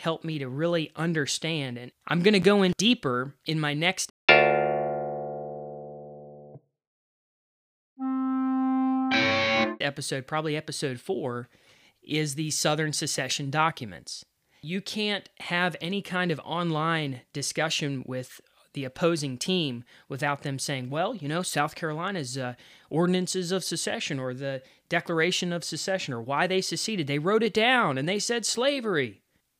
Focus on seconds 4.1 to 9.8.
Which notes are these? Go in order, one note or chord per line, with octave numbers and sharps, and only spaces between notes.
D2 F4 A#4 A5
C4
C#5 G5
A3 D#4 F4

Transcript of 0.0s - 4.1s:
helped me to really understand, and I'm going to go in deeper in my next